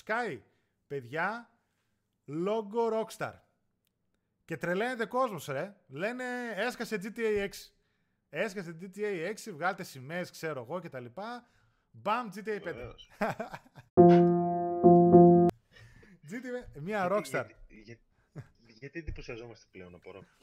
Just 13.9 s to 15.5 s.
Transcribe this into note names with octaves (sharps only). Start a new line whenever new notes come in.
F3
F3
F3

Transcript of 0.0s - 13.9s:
Sky, παιδιά, logo Rockstar. Και τρελαίνεται κόσμος, ρε. Λένε έσκασε GTA 6. Έσκασε GTA 6, βγάλτε σημαίες, ξέρω εγώ κτλ. Μπαμ, GTA 5. Βεβαίως.